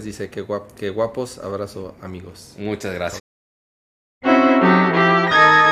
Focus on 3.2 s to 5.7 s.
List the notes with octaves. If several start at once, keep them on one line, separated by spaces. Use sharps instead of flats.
C4 C#4 D#4 E4 F#4 C5
F#3 D#4 F#4 G4 A4
F3 E4 G4
D#3 D#4 A4 D#6 G#6 A#6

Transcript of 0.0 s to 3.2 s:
Dice que, guap- que guapos. Abrazo, amigos. muchas gracias.